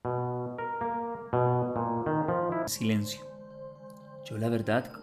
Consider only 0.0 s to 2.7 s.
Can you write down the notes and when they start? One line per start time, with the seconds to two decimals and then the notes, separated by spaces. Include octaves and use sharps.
0.05 B2
0.58 A#4
0.81 A#3
1.33 B2
1.76 A#2
2.06 D#3
2.28 F3
2.52 E4